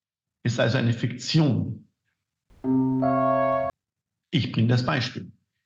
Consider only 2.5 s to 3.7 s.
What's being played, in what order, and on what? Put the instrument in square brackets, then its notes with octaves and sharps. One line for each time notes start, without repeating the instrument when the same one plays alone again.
[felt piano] C3
[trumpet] C#5 [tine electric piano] E5 F5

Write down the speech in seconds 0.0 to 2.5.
ist also eine Fiktion.